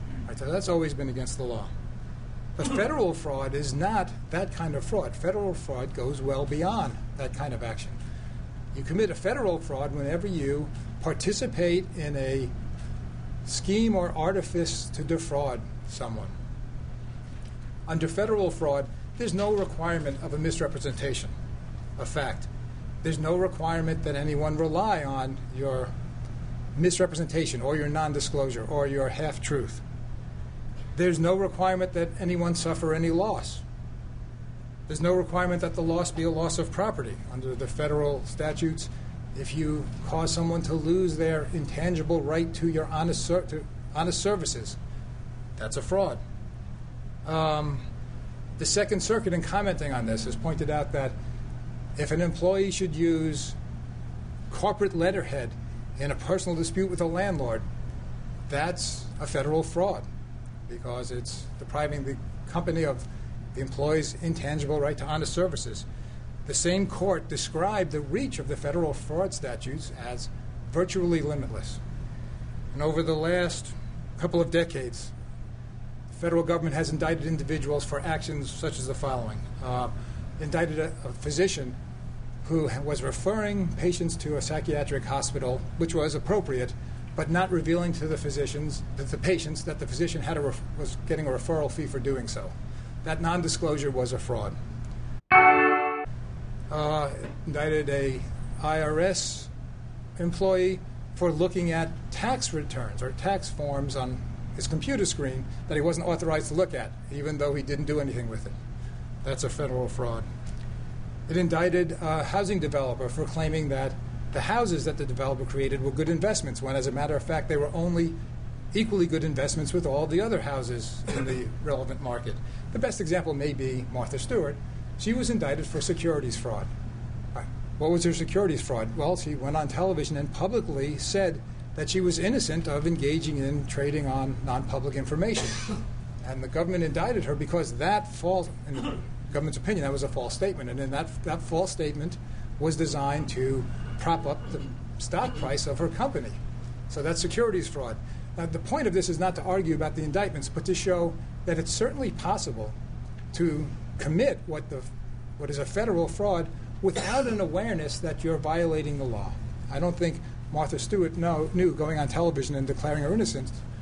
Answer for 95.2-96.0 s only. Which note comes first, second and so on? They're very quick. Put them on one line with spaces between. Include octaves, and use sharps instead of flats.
F#4 A4 D4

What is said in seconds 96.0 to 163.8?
Uh, indicted a IRS employee for looking at tax returns or tax forms on his computer screen that he wasn't authorized to look at, even though he didn't do anything with it. That's a federal fraud. It indicted a housing developer for claiming that the houses that the developer created were good investments, when, as a matter of fact, they were only equally good investments with all the other houses in the relevant market. The best example may be Martha Stewart She was indicted for securities fraud. Uh, what was her securities fraud? Well, she went on television and publicly said that she was innocent of engaging in trading on non public information. And the government indicted her because that false, government's opinion, that was a false statement. And then that, that false statement was designed to prop up the stock price of her company. So that's securities fraud. Now, the point of this is not to argue about the indictments, but to show that it's certainly possible to commit what, the, what is a federal fraud without an awareness that you're violating the law. I don't think Martha Stewart know, knew going on television and declaring her innocence